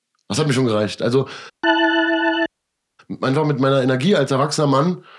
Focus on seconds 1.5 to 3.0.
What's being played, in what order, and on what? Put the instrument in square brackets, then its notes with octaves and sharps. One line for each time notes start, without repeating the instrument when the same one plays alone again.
[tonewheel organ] E4 A5 F#6